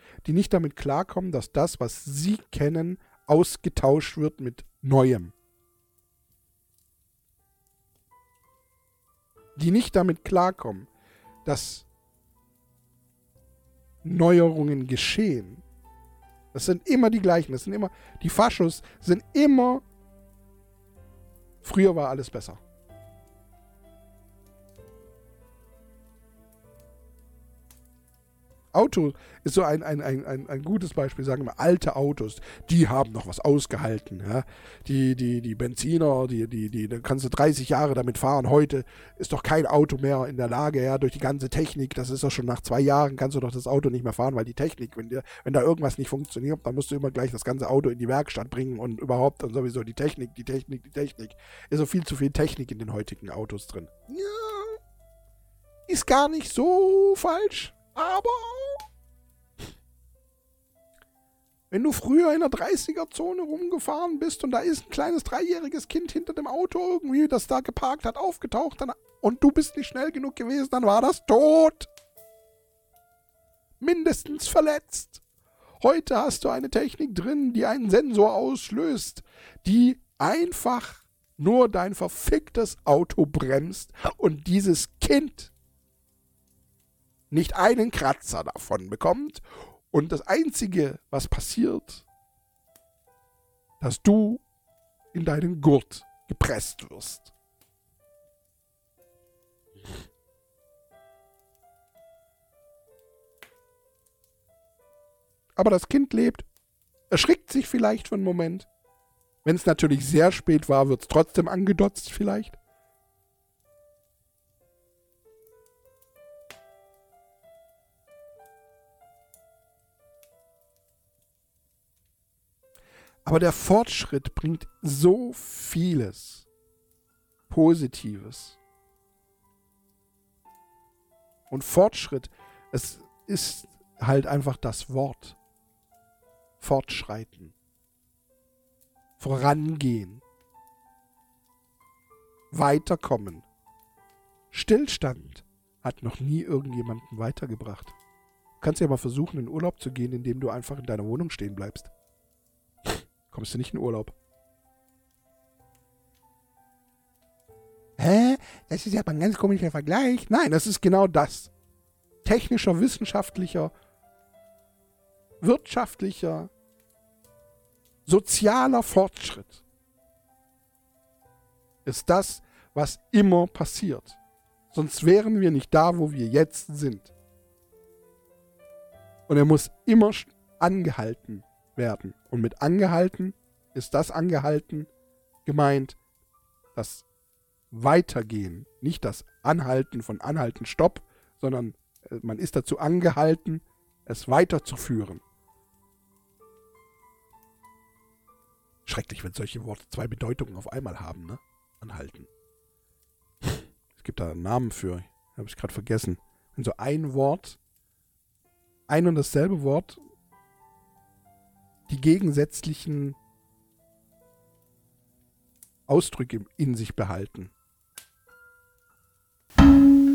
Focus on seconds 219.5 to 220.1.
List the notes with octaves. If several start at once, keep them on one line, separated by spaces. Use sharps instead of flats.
C#4